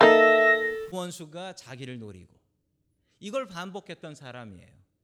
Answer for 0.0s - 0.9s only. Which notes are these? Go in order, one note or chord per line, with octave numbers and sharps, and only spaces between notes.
A#3 D#4 A4 E5 A#6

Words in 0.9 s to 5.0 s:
원수가 자기를 노리고 이걸 반복했던 사람이에요.